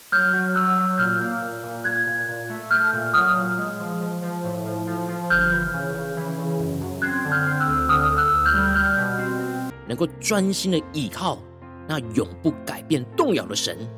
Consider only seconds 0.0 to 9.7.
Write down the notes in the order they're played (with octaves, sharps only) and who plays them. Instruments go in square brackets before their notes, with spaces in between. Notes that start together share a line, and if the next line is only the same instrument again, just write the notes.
[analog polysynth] F#3 [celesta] F6 G6
[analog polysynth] F#3
[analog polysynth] F#3 [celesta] E6 F#6
[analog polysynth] F#3
[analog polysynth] A#2 [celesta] F6 G6
[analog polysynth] A#3
A#2
A#2
[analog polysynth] A#2 [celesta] F#6 G#6
[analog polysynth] A#2
A#2
A3
[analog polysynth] A3 [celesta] F6 G6
[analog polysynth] A#2
[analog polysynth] F#3 [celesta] D#6 F6
[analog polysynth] A#2
G#3
F3
F3
F3
A2
F3
F3
F3
[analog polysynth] G1 [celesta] F6 G6
[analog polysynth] E3
C#3
C#3
E3
C#3
F#2
F#2
[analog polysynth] C4 [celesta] F#6 G#6
[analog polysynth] D3
[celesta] F6 G6
[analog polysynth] C4
[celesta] E6 F#6
[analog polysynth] D2
[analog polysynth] D3 [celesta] D#6 F6
[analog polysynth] D3
[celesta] E6 F#6
[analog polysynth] D2
[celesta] F6 G6
[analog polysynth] G3
[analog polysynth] G3 [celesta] F6 G6
[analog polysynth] B2
C4
C4